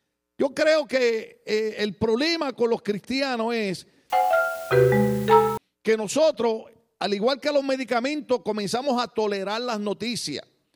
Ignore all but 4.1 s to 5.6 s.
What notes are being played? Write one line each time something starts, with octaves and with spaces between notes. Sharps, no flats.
C5 F#5 G#5
E5 F6
D#2 C3 F#4 G4 B4
G#3
A4 G#5 A#5 E6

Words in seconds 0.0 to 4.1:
Yo creo que eh, el problema con los cristianos es